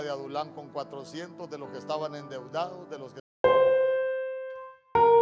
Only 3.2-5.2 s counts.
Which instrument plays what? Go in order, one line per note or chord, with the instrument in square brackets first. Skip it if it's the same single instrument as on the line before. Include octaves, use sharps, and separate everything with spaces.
[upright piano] C5
A#4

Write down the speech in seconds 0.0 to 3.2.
de Adulán con 400 de los que estaban endeudados, de los que